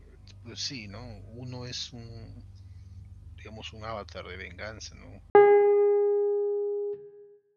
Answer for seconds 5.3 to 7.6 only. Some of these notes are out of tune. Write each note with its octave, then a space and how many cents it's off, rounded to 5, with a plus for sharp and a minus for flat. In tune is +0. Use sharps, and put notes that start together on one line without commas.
G#4 -25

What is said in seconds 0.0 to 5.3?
pues sí, ¿no? Uno es un, digamos, un avatar de venganza, ¿no?